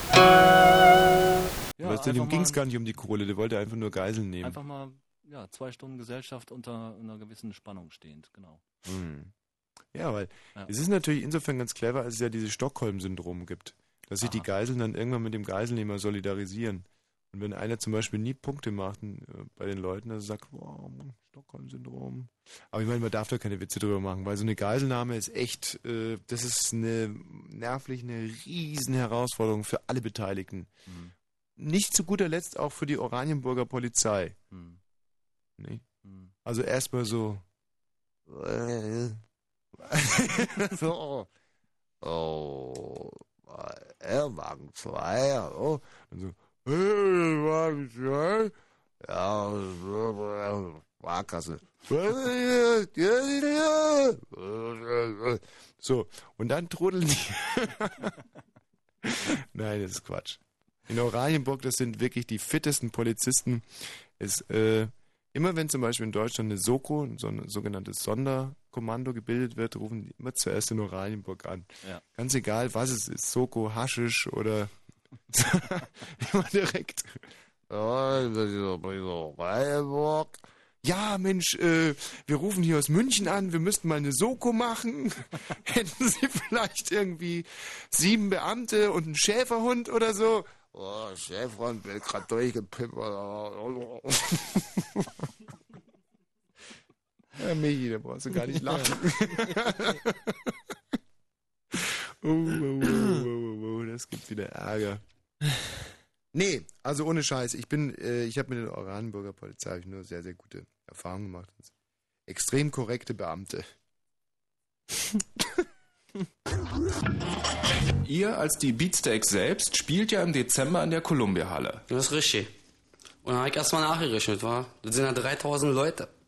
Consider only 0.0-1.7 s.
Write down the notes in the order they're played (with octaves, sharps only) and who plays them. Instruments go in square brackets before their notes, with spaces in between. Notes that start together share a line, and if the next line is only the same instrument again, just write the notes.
[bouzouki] E3 F#3 [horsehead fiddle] F#5